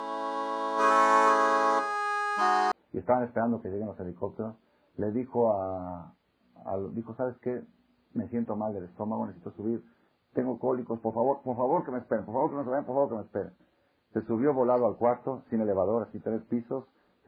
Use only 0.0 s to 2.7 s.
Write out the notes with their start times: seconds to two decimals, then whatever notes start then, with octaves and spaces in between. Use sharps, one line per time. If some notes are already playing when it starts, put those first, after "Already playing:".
Already playing: A3 C#4 E4
0.79 G#4
0.90 A4
1.26 G#4
2.37 G#3 D#4 F#4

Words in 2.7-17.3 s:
y estaban esperando que lleguen los helicópteros, le dijo a, dijo, ¿sabes qué? Me siento mal del estómago, necesito subir, tengo cólicos, por favor, por favor que me esperen, por favor que no se vayan, por favor que me esperen. Se subió volado al cuarto, sin elevador, así tres pisos,